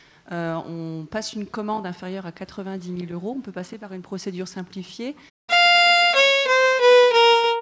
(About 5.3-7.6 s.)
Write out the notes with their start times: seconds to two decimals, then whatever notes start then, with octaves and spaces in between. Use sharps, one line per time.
5.50 F5
6.15 C#5
6.47 C5
6.80 B4
7.12 A#4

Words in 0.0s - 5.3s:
euh, on passe une commande inférieure à 90 000 euros, on peut passer par une procédure simplifiée